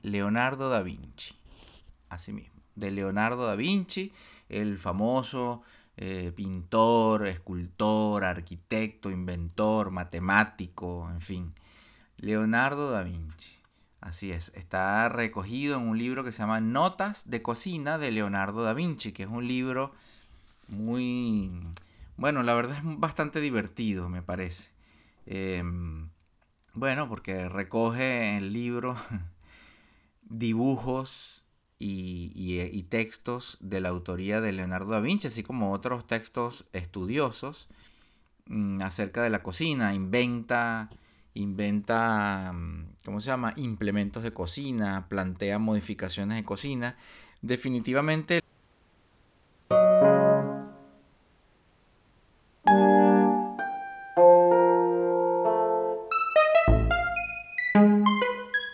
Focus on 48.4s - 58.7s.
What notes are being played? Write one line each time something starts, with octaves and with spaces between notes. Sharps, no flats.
F#3 D#5
C#3 G#3
G3 A#3 D4 G#5
G5
F3
A#4
A3
E6
D#5
E5
A1
F5
D#7
B6
G#3
C6
B4
G#6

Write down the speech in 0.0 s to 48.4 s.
Leonardo da Vinci. Así mismo, de Leonardo da Vinci, el famoso eh, pintor, escultor, arquitecto, inventor, matemático, en fin. Leonardo da Vinci. Así es, está recogido en un libro que se llama Notas de Cocina de Leonardo da Vinci, que es un libro muy, bueno, la verdad es bastante divertido, me parece. Em, bueno, porque recoge el libro dibujos y, y, textos de la autoría de Leonardo da Vinci, así como otros textos estudiosos mm, acerca de la cocina, inventa inventa, mm, ¿cómo se llama? Implementos de cocina, plantea modificaciones de cocina. Definitivamente